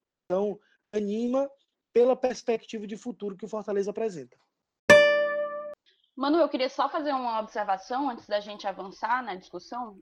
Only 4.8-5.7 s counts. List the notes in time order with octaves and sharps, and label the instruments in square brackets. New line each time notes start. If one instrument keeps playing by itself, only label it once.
[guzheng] D5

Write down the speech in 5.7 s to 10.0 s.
Manu, eu queria só fazer uma observação antes da gente avançar na discussão.